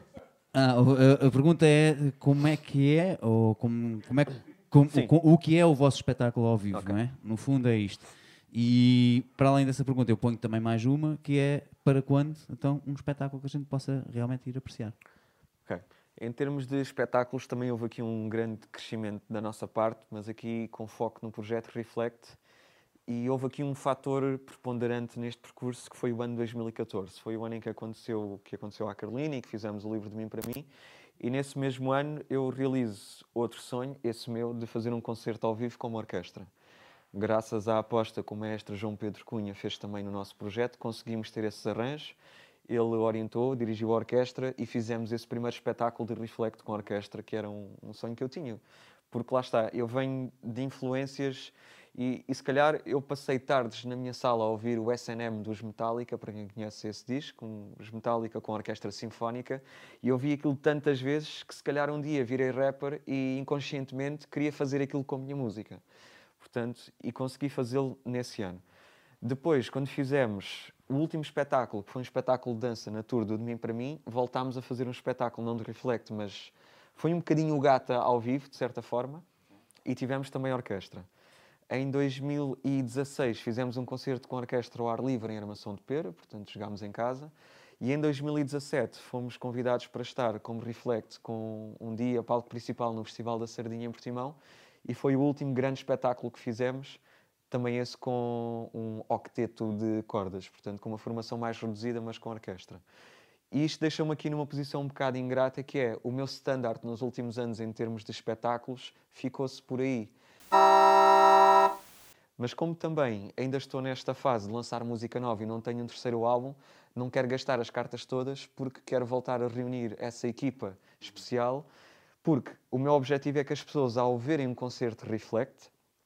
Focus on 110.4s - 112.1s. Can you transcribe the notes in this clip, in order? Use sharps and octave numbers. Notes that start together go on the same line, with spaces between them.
G3 E4 A#5 E6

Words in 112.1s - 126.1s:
Mas como também ainda estou nesta fase de lançar música nova e não tenho um terceiro álbum, não quero gastar as cartas todas porque quero voltar a reunir essa equipa especial, porque o meu objetivo é que as pessoas, ao verem um concerto Reflect,